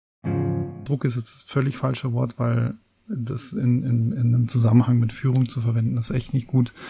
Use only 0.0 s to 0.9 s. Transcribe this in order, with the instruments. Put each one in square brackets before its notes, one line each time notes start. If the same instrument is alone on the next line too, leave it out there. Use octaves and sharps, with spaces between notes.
[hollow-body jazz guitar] E2 G#2 C#3 F3